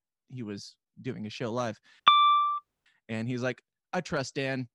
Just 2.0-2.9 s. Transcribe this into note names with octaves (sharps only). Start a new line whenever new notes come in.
D6